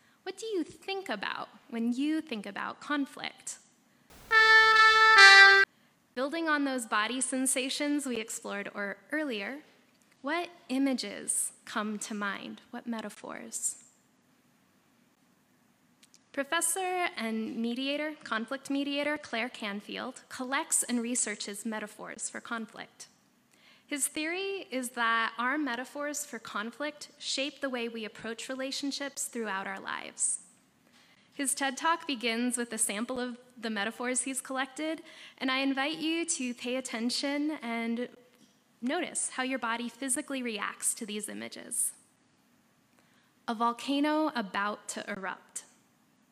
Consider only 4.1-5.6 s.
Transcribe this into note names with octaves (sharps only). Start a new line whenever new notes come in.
A4
A4
G4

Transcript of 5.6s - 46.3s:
Building on those body sensations we explored or earlier, what images come to mind? What metaphors? Professor and mediator, conflict mediator Claire Canfield collects and researches metaphors for conflict. His theory is that our metaphors for conflict shape the way we approach relationships throughout our lives. His TED Talk begins with a sample of the metaphors he's collected, and I invite you to pay attention and notice how your body physically reacts to these images. A volcano about to erupt,